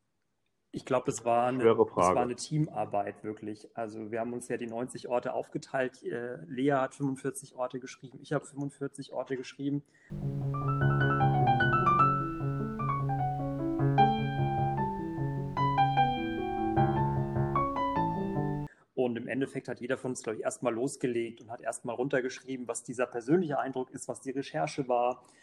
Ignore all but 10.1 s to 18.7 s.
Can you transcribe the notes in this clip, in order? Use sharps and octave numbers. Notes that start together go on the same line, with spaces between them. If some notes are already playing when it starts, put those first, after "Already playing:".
Already playing: G1
C#3
C#3
D6
C#3
E6
C#2 F#6
E6
C#3 F#6
E6
C#2 G5
F#5
B2
G5
C#2 F#6
E6
F#3
D6
C#3 E6
E3
C#3
A3
C#3 D6
C#6
C#3
G5
C#3 F#5
C#4
E4
C#3
A3 G5
C#3
C#2
C#2
G3 A5
E3
C#3
F#3
C#3 B5
C#3 G5
B3 G5
A2
F#4
A2
C#2 G5
C#2 A5
C#2
C#2
C#4 C#6
C#4 B5
A1 A5
G3
D3